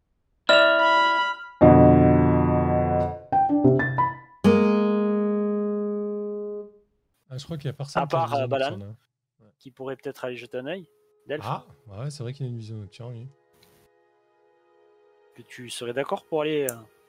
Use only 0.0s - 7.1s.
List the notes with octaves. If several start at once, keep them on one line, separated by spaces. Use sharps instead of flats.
E4 D5 E5 F6 F7
B5
F2 B2 D3
G5
D4
C3
A6
B5
G#3 A#3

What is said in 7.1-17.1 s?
Ah, je crois qu'il n'y a personne. À part, euh, Balan. nocturne. Qui pourrait peut-être aller jeter un œil Ah, ouais, c'est vrai qu'il y a une vision nocturne, oui. Que tu serais d'accord pour aller euh,